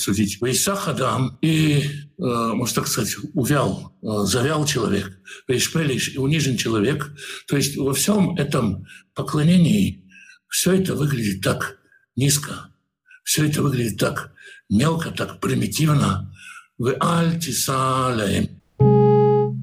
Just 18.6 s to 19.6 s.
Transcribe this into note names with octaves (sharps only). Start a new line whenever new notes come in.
C3 F#3 G#3 G#4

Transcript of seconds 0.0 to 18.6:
судить. Исах Адам и Э, можно так сказать, увял, э, завял человек, вейшпелиш и унижен человек. То есть во всем этом поклонении все это выглядит так низко, все это выглядит так мелко, так примитивно. Альтисалаем.